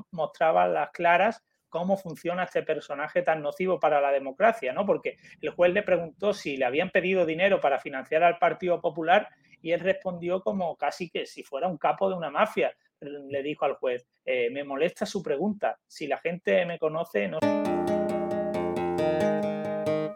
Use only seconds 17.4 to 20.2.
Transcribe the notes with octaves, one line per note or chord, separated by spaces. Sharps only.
G#3 D4
F2
G#3
F2
G#3
F2
F2
D#3
G#3
D#3
G#3
D#3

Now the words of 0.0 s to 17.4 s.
mostraba las claras cómo funciona este personaje tan nocivo para la democracia, ¿no? Porque el juez le preguntó si le habían pedido dinero para financiar al Partido Popular y él respondió como casi que si fuera un capo de una mafia. Le dijo al juez, eh, me molesta su pregunta, si la gente me conoce no